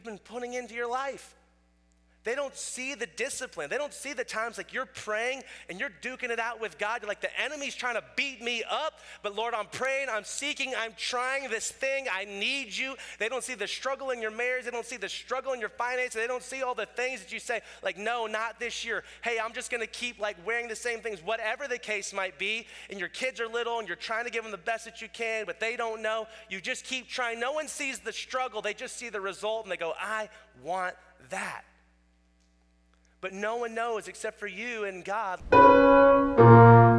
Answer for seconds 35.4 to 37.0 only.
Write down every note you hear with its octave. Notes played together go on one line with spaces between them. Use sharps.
C#4 B4
A#2 A#3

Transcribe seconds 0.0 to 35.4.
been putting into your life. They don't see the discipline. They don't see the times like you're praying and you're duking it out with God. You're like, the enemy's trying to beat me up, but Lord, I'm praying, I'm seeking, I'm trying this thing. I need you. They don't see the struggle in your marriage. They don't see the struggle in your finances. They don't see all the things that you say, like, no, not this year. Hey, I'm just going to keep like wearing the same things, whatever the case might be. And your kids are little and you're trying to give them the best that you can, but they don't know. You just keep trying. No one sees the struggle. They just see the result and they go, I want that. But no one knows except for you and God,